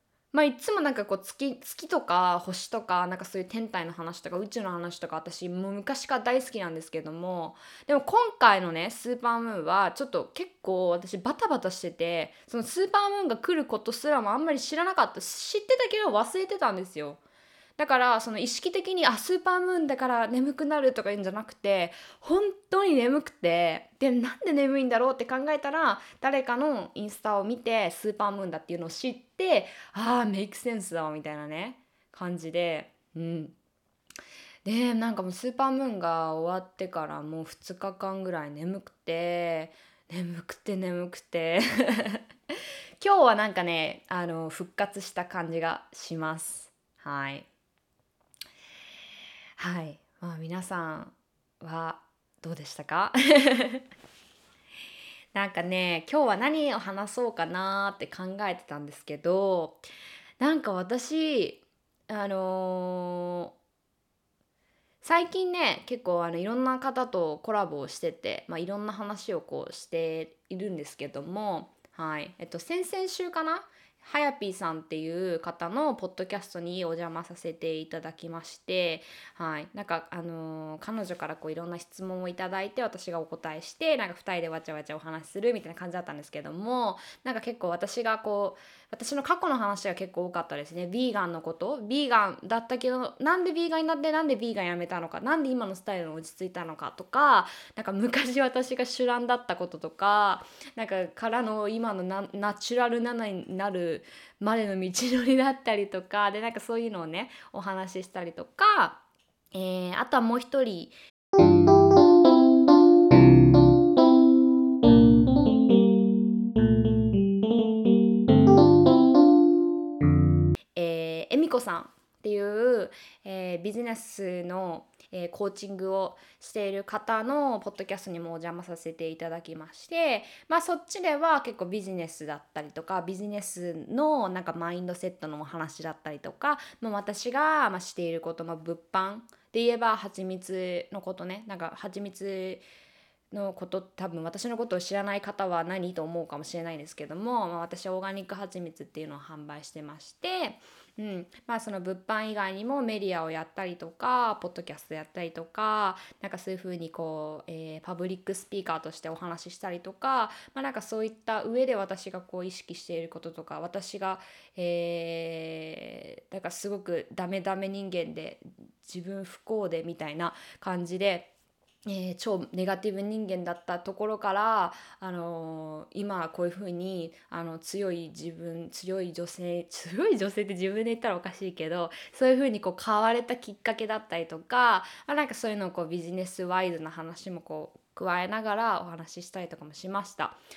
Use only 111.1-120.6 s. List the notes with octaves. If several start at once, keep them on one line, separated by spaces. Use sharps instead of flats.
G4
G2 E3 D4 F4
E4 G4
G4
D4 F4
C4 E4
D4 F4
C2 C3 E3 D4 F4
D4 F4
C4 E4
C2 A#2 A#3 D4
C4
D4
A3 C4
G3 A#3
C2 A#2 A3
A3
G3
A3
A#3
A3
G3 A#3
G2 D3 A3 C4
G4
D4 F4
C4 E4
D4 F4
F2 D3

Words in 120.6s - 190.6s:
えー、えみこさんっていう、えービジネスの、えーコーチングをしている方のポッドキャストにもお邪魔させていただきましてまあそっちでは結構ビジネスだったりとかビジネスのなんかマインドセットのお話だったりとか、まあ、私がまあしていること、まあ、物販で言えば蜂蜜のことねなんか蜂蜜のこと多分私のことを知らない方は何と思うかもしれないですけども、まあ、私はオーガニック蜂蜜っていうのを販売してましてうんまあ、その物販以外にもメディアをやったりとかポッドキャストやったりとかなんかそういうふうにこう、えー、パブリックスピーカーとしてお話ししたりとか、まあ、なんかそういった上で私がこう意識していることとか私が、えー、なんかすごくダメダメ人間で自分不幸でみたいな感じで。えー、超ネガティブ人間だったところから、あのー、今こういうふうにあの強い自分強い女性強い女性って自分で言ったらおかしいけどそういうふうにこう変われたきっかけだったりとか、まあ、なんかそういうのをこうビジネスワイズな話もこう加えながらお話ししたりとかもしました。